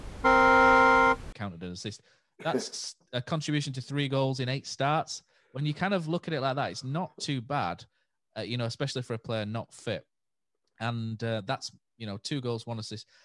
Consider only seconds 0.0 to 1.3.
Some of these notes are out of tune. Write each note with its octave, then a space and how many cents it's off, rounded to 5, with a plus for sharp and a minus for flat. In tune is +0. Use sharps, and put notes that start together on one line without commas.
C4 +0 A#4 +0 C6 +0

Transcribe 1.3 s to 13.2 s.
counted an assist. That's a contribution to three goals in eight starts. When you kind of look at it like that, it's not too bad, uh, you know, especially for a player not fit. And uh, that's you know two goals, one assist.